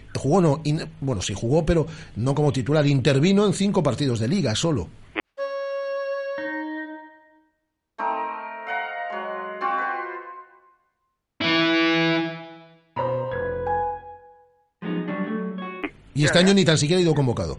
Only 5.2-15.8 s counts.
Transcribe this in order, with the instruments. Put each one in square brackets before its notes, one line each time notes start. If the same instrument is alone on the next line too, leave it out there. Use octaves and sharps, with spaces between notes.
[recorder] C#5
[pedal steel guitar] D#4
[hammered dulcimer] A3 C4 D#4 A#4
F5 F#5 A#5
F#3 G#3
C4 F4 F#4
B4 C5
[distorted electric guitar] E3 E4
[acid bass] B2 [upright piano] C5 A#5 B5
[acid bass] F1 [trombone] B4 [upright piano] G#6
[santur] G#5
[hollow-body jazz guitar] F3 F#3 G#3 B3 D#4
F#3 G3 D4
F#3 A3
F#4 C#5